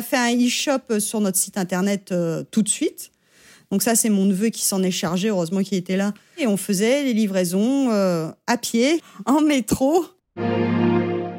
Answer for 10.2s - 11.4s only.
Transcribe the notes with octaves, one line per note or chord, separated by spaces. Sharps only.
G#2 F3 A#3 F4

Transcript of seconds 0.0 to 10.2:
fait un e-shop sur notre site internet euh, tout de suite. Donc ça, c'est mon neveu qui s'en est chargé, heureusement qu'il était là. Et on faisait les livraisons euh, à pied, en métro.